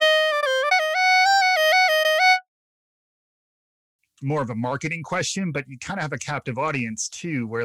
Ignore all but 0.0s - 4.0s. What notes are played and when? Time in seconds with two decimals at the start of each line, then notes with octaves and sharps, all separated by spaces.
0.01 D#5
0.32 D5
0.43 D5
0.47 C5
0.63 D5
0.71 F#5
0.79 D#5
0.94 F#5
1.26 G5
1.41 F#5
1.57 D#5
1.72 F#5
1.88 D#5
2.04 D#5
2.19 F#5